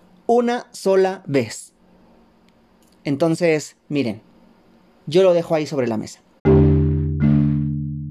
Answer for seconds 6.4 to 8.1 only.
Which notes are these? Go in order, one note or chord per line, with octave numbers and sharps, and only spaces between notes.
E2 D3 A3 D4 G4
D3 A3 D4